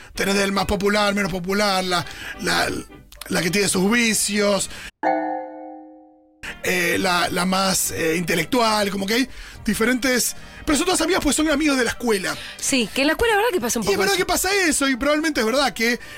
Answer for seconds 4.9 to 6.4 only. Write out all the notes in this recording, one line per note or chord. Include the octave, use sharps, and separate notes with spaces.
D#4 C5 E5 F#5 G5